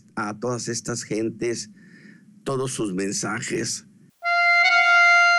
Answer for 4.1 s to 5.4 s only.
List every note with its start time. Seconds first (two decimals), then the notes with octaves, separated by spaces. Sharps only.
4.25 F5
4.64 F#5
4.71 F5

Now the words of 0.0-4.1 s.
a todas estas gentes, todos sus mensajes,